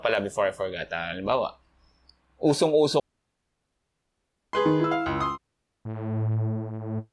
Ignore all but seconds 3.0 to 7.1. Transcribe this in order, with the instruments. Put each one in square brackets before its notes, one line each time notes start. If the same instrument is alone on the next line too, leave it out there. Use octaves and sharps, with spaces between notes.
[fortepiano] G#4 B4 C6
[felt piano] D#3
E4 E6
[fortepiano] F5
C#2
C6 D#6
[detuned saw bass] A2